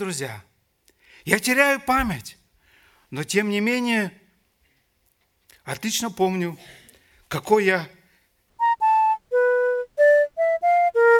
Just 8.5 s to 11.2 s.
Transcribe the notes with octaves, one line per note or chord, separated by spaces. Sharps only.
A#5
A5
B4
D5
E5
F5
A#4